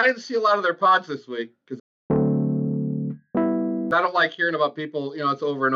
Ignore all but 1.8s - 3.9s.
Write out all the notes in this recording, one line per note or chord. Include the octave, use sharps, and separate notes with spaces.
D3 F#3 A3 C4
G3 B3 E4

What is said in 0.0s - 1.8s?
didn't see a lot of their pods this week because